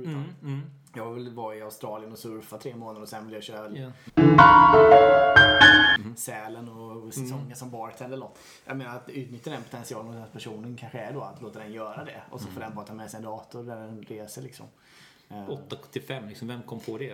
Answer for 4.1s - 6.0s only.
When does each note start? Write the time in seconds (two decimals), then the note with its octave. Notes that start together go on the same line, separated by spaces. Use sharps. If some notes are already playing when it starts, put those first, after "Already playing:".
4.17 D3 E3
4.38 F5 A#5 B5 C#6 F6 F#6
4.73 A4 E5
4.91 C#5 F5
5.36 G6
5.61 F#6 G#6 A6 G7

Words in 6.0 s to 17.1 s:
Sälen och säsongen som bartender eller något. Jag menar att utnyttja den potentialen hos den här personen kanske är då att låta den göra det. Och så får den bara ta med sig en dator där den reser liksom. Eh, 8 till 5, liksom, vem kom på det?